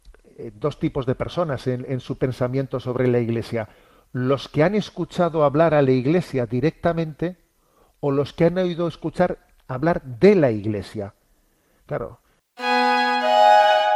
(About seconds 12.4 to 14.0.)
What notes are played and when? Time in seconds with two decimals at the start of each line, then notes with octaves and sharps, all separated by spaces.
12.60 B3 G#5
13.23 D#5 F#5 G#5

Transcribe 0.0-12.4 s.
eh, dos tipos de personas en su pensamiento sobre la Iglesia. Los que han escuchado hablar a la Iglesia directamente o los que han oído escuchar hablar de la Iglesia. Claro,